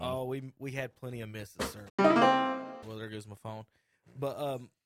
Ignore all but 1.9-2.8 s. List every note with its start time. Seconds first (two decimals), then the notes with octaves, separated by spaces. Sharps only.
1.99 G3
2.04 D#4
2.10 E4
2.16 A#3
2.22 C4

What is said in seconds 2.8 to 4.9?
Well, there goes my phone. But um,